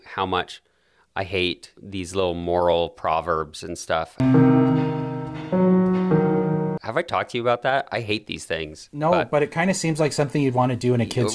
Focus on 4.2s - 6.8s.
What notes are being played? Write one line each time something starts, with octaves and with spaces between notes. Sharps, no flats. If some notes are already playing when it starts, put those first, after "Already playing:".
Already playing: C3
D#3
F#3
D#3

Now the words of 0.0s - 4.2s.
how much I hate these little moral proverbs and stuff.